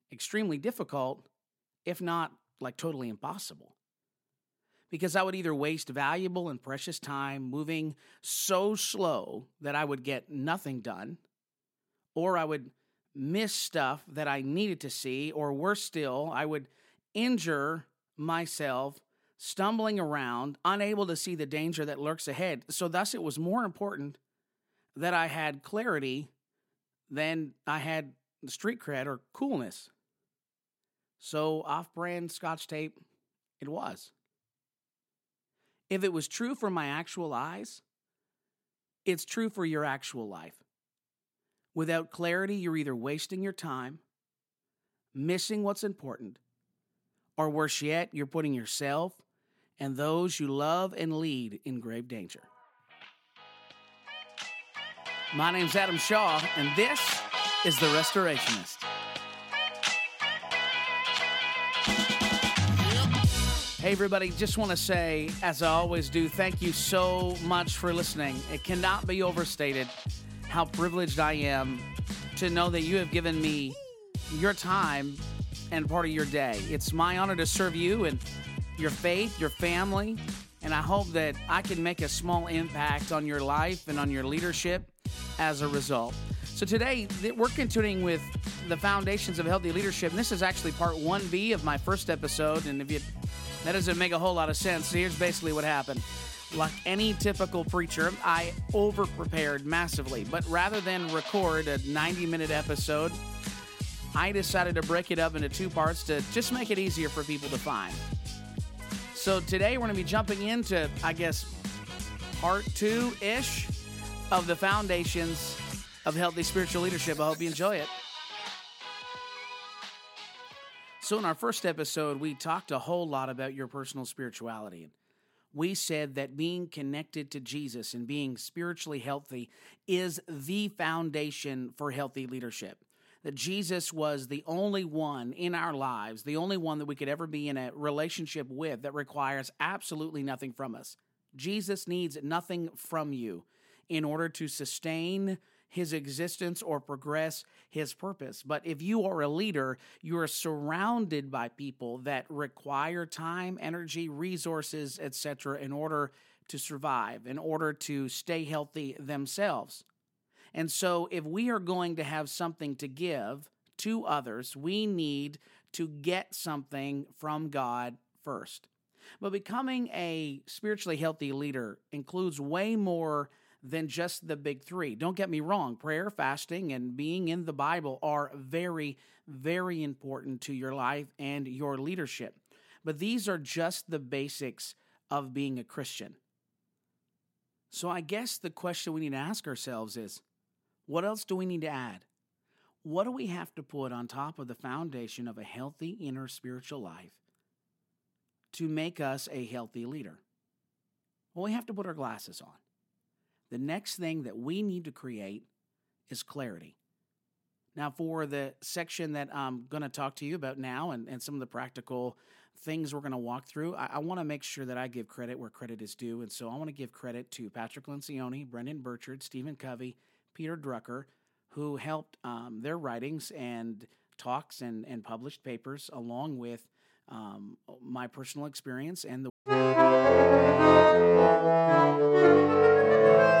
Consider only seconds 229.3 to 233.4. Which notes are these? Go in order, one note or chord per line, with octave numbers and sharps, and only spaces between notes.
C3 G#4
C3 E4
C4
F2 C#4
C#4
C3 C#4
D4
F2 D#4
F2
E3
E3
D3 E4
D3
F#4
G2 F4
F#4
D3 A4
A#4
A2 C#5
D5
E3 C#5
C5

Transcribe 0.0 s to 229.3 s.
extremely difficult, if not like totally impossible. Because I would either waste valuable and precious time moving so slow that I would get nothing done, or I would miss stuff that I needed to see, or worse still, I would injure myself stumbling around, unable to see the danger that lurks ahead. So, thus, it was more important that I had clarity than I had street cred or coolness. So, off brand scotch tape, it was. If it was true for my actual eyes, it's true for your actual life. Without clarity, you're either wasting your time, missing what's important, or worse yet, you're putting yourself and those you love and lead in grave danger. My name's Adam Shaw, and this is The Restorationist. Hey, everybody, just want to say, as I always do, thank you so much for listening. It cannot be overstated how privileged I am to know that you have given me your time and part of your day. It's my honor to serve you and your faith, your family, and I hope that I can make a small impact on your life and on your leadership as a result. So today we're continuing with the foundations of healthy leadership. And this is actually part 1B of my first episode. And if you that doesn't make a whole lot of sense, here's basically what happened. Like any typical preacher, I over prepared massively. But rather than record a 90 minute episode, I decided to break it up into two parts to just make it easier for people to find. So today we're going to be jumping into, I guess, part two ish of the foundations of healthy spiritual leadership. I hope you enjoy it. So, in our first episode, we talked a whole lot about your personal spirituality. We said that being connected to Jesus and being spiritually healthy is the foundation for healthy leadership. That Jesus was the only one in our lives, the only one that we could ever be in a relationship with that requires absolutely nothing from us. Jesus needs nothing from you in order to sustain his existence or progress his purpose. But if you are a leader, you are surrounded by people that require time, energy, resources, etc. in order to survive, in order to stay healthy themselves. And so if we are going to have something to give to others, we need to get something from God first. But becoming a spiritually healthy leader includes way more than just the big three. Don't get me wrong, prayer, fasting, and being in the Bible are very, very important to your life and your leadership. But these are just the basics of being a Christian. So I guess the question we need to ask ourselves is what else do we need to add? What do we have to put on top of the foundation of a healthy inner spiritual life to make us a healthy leader? Well, we have to put our glasses on. The next thing that we need to create is clarity. Now, for the section that I'm going to talk to you about now and, and some of the practical things we're going to walk through, I, I want to make sure that I give credit where credit is due. And so I want to give credit to Patrick Lencioni, Brendon Burchard, Stephen Covey, Peter Drucker, who helped um, their writings and talks and, and published papers, along with um, my personal experience and the